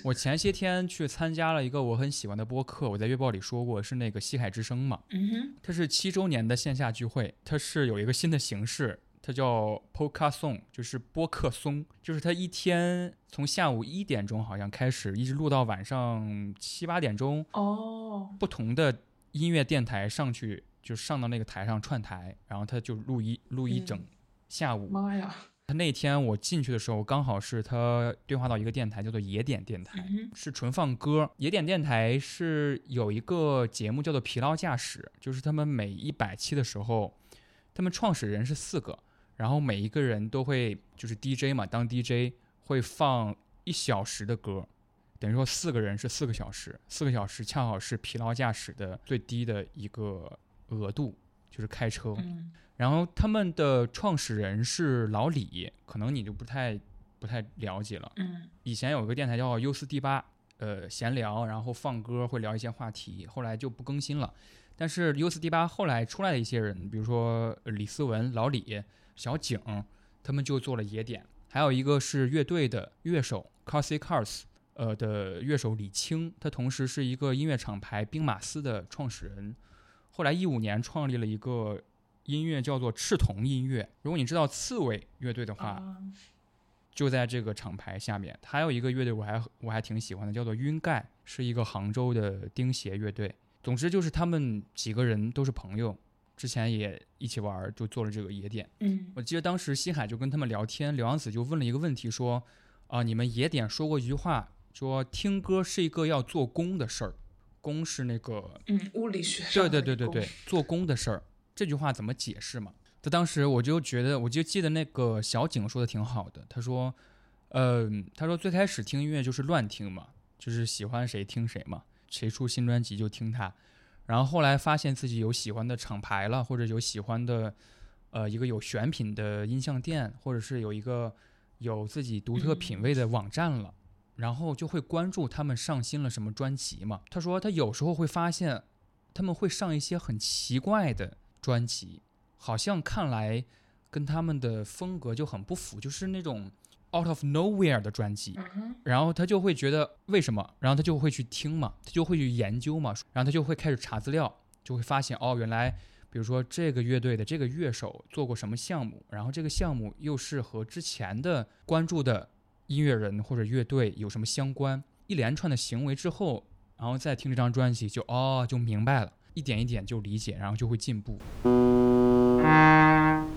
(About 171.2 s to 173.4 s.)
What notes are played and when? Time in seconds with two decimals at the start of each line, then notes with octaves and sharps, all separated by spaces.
171.45 B2
172.42 D#3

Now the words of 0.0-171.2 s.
我前些天去参加了一个我很喜欢的播客，我在月报里说过，是那个西海之声嘛。嗯哼，它是七周年的线下聚会，它是有一个新的形式，它叫 Podcast Song，就是播客松，就是它一天从下午一点钟好像开始，一直录到晚上七八点钟，哦，不同的 音乐电台上去，就上到那个台上串台，然后他就录一录一整嗯下午。妈呀！他那天我进去的时候，刚好是他对话到一个电台，叫做野点电台。嗯，是纯放歌。野点电台是有一个节目叫做《疲劳驾驶》，就是他们每一百期的时候，他们创始人是四个，然后每一个人都会就是 DJ 嘛，当 DJ 会放一小时的歌，等于说四个人是四个小时，四个小时恰好是疲劳驾驶的最低的一个额度。就是开车。嗯然后他们的创始人是老李，可能你就不太不太了解了。嗯以前有一个电台叫 U 四 D 八，呃，闲聊，然后放歌，会聊一些话题，后来就不更新了。但是 U 四 D 八后来出来的一些人，比如说呃李思文、老李、小景，他们就做了野点。还有一个是乐队的乐手 Carsey Cars，呃的乐手李青，他同时是一个音乐厂牌兵马司的创始人。后来一五年创立了一个音乐叫做赤铜音乐。如果你知道刺猬乐队的话，啊就在这个厂牌下面。还有一个乐队我还我还挺喜欢的，叫做晕盖，是一个杭州的钉鞋乐队。总之就是他们几个人都是朋友，之前也一起玩儿，就做了这个野点。嗯我记得当时西海就跟他们聊天，刘洋子就问了一个问题，说：“啊、你们野点说过一句话，说听歌是一个要做功的事儿，工是那个嗯，物理学对对对对对，做工的事儿，这句话怎么解释嘛？他当时我就觉得，我就记得那个小景说的挺好的，他说，嗯、他说最开始听音乐就是乱听嘛，就是喜欢谁听谁嘛，谁出新专辑就听他，然后后来发现自己有喜欢的厂牌了，或者有喜欢的，呃，一个有选品的音像店，或者是有一个有自己独特品味的网站了。然后就会关注他们上新了什么专辑嘛。他说他有时候会发现，他们会上一些很奇怪的专辑，好像看来跟他们的风格就很不符，就是那种 out of nowhere 的专辑。然后他就会觉得为什么？然后他就会去听嘛，他就会去研究嘛，然后他就会开始查资料，就会发现哦，原来比如说这个乐队的这个乐手做过什么项目，然后这个项目又是和之前的关注的音乐人或者乐队有什么相关，一连串的行为之后，然后再听这张专辑就哦就明白了，一点一点就理解，然后就会进步。